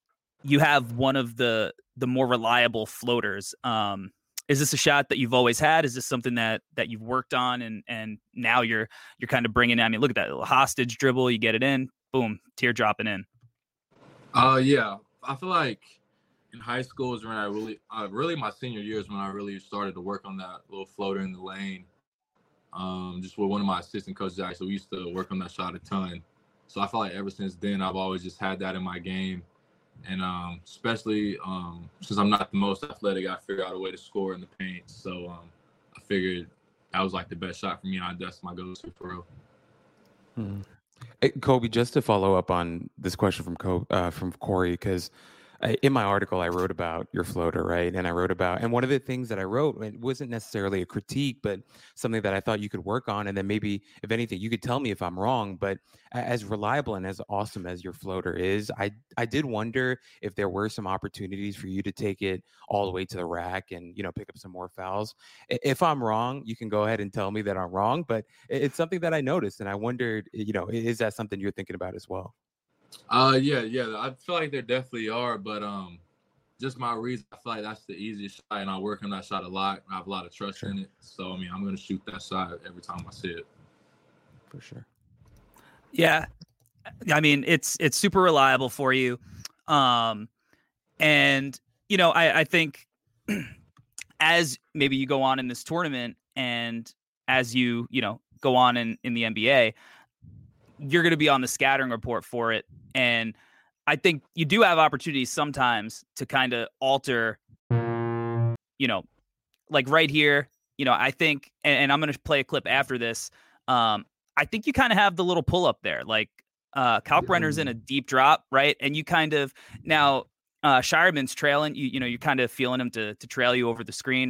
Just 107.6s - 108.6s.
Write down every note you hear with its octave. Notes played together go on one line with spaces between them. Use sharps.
A#2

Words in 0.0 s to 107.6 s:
you have one of the the more reliable floaters um is this a shot that you've always had? Is this something that that you've worked on and and now you're you're kind of bringing? I mean, look at that little hostage dribble. You get it in, boom, tear dropping in. Uh, yeah, I feel like in high school is when I really, uh, really my senior year is when I really started to work on that little floater in the lane. Um, just with one of my assistant coaches, actually, we used to work on that shot a ton. So I feel like ever since then, I've always just had that in my game and um, especially um, since I'm not the most athletic, I figured out a way to score in the paint. So um, I figured that was like the best shot for me, and that's my go-to for real. Hmm. Hey, Kobe, just to follow up on this question from Kobe, uh, from Corey, because in my article i wrote about your floater right? And i wrote about and one of the things that i wrote it wasn't necessarily a critique but something that i thought you could work on. And then maybe if anything you could tell me if i'm wrong but as reliable and as awesome as your floater is i i did wonder if there were some opportunities for you to take it all the way to the rack and you know pick up some more fouls. If i'm wrong you can go ahead and tell me that i'm wrong but it's something that i noticed and i wondered you know is that something you're thinking about as well uh, yeah, yeah. I feel like there definitely are, but um, just my reason, I feel like that's the easiest shot, and I work on that shot a lot. I have a lot of trust sure. in it, so I mean, I'm gonna shoot that shot every time I see it. For sure. Yeah, I mean, it's it's super reliable for you, um, and you know, I I think as maybe you go on in this tournament, and as you you know go on in in the NBA, you're going to be on the scouting report for it. And I think you do have opportunities sometimes to kind of alter,